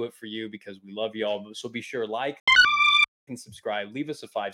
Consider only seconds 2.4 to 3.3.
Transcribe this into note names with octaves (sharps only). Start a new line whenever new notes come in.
C6
F#6
D6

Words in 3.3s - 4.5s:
and subscribe. Leave us a five